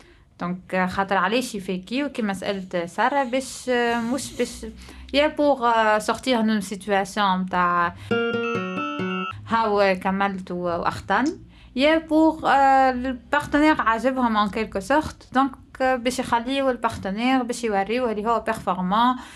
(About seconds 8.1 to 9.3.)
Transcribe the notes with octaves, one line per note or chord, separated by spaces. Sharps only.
A#3 F6 F7
A#3
E6 E7
F#3
D4 E6 E7
F#3
F6 F7